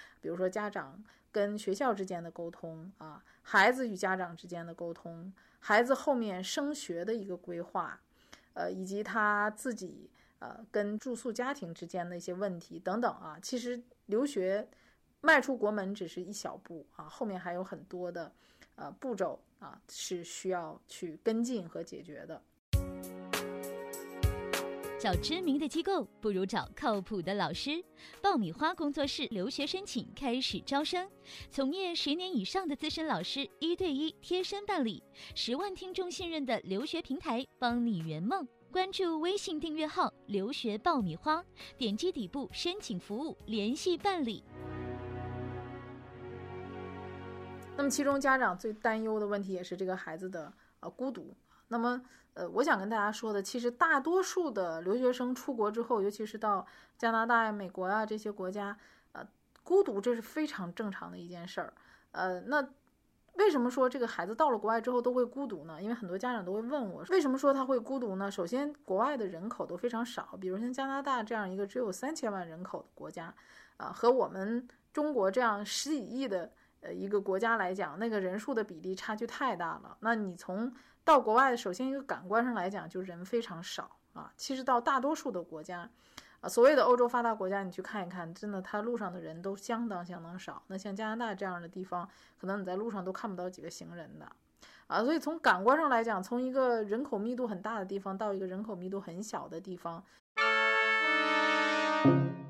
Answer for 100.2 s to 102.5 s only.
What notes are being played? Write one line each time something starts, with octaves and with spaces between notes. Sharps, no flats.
A3 A4 C#5 D6 F6
G#3 D4 D#4
C#3 F3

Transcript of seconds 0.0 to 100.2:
比如说家长。跟学校之间的沟通啊，孩子与家长之间的沟通，孩子后面升学的一个规划，呃，以及他自己呃跟住宿家庭之间的一些问题等等啊，其实留学迈出国门只是一小步啊，后面还有很多的呃步骤啊是需要去跟进和解决的。找知名的机构不如找靠谱的老师。爆米花工作室留学申请开始招生，从业十年以上的资深老师一对一贴身办理，十万听众信任的留学平台，帮你圆梦。关注微信订阅号“留学爆米花”，点击底部申请服务联系办理。那么，其中家长最担忧的问题也是这个孩子的呃孤独。那么，呃，我想跟大家说的，其实大多数的留学生出国之后，尤其是到加拿大呀、美国啊这些国家，呃，孤独这是非常正常的一件事儿。呃，那为什么说这个孩子到了国外之后都会孤独呢？因为很多家长都会问我，为什么说他会孤独呢？首先，国外的人口都非常少，比如像加拿大这样一个只有三千万人口的国家，啊，和我们中国这样十几亿的。呃，一个国家来讲，那个人数的比例差距太大了。那你从到国外，首先一个感官上来讲，就人非常少啊。其实到大多数的国家，啊，所谓的欧洲发达国家，你去看一看，真的，它路上的人都相当相当少。那像加拿大这样的地方，可能你在路上都看不到几个行人的，啊，所以从感官上来讲，从一个人口密度很大的地方到一个人口密度很小的地方，